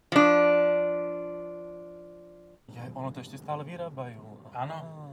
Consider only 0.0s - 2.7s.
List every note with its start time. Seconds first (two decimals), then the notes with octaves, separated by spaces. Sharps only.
0.12 F3 D4